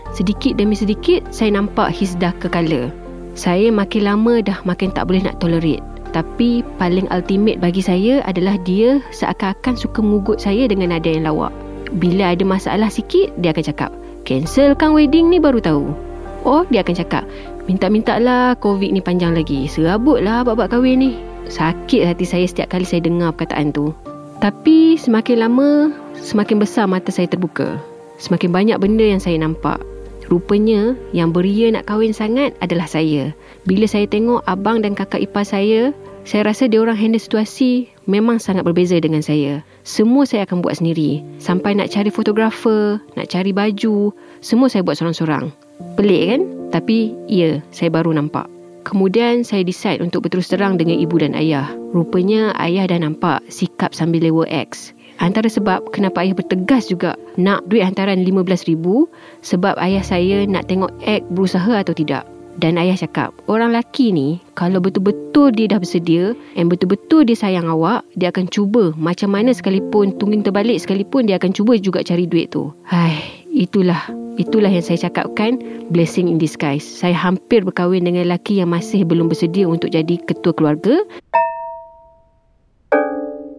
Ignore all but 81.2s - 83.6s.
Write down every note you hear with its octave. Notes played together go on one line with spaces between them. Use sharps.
E5 A#5
C#4 D4 G#4 A4 C5 D5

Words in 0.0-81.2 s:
Sedikit demi sedikit, saya nampak his dah kekala. Saya makin lama dah makin tak boleh nak tolerate. Tapi paling ultimate bagi saya adalah dia seakan-akan suka mugut saya dengan nada yang lawak. Bila ada masalah sikit, dia akan cakap, cancelkan wedding ni baru tahu. Oh, dia akan cakap, minta-minta lah COVID ni panjang lagi. Serabut lah bab-bab kahwin ni. Sakit hati saya setiap kali saya dengar perkataan tu. Tapi semakin lama, semakin besar mata saya terbuka. Semakin banyak benda yang saya nampak. Rupanya yang beria nak kahwin sangat adalah saya. Bila saya tengok abang dan kakak ipar saya, saya rasa dia orang handle situasi memang sangat berbeza dengan saya. Semua saya akan buat sendiri. Sampai nak cari fotografer, nak cari baju, semua saya buat seorang-seorang. Pelik kan? Tapi ya, saya baru nampak. Kemudian saya decide untuk berterus terang dengan ibu dan ayah. Rupanya ayah dah nampak sikap sambil lewa X. Antara sebab kenapa ayah bertegas juga nak duit hantaran RM15,000 sebab ayah saya nak tengok X berusaha atau tidak. Dan ayah cakap, orang lelaki ni kalau betul-betul dia dah bersedia dan betul-betul dia sayang awak, dia akan cuba macam mana sekalipun tungging terbalik sekalipun dia akan cuba juga cari duit tu. Hai, itulah Itulah yang saya cakapkan blessing in disguise. Saya hampir berkahwin dengan lelaki yang masih belum bersedia untuk jadi ketua keluarga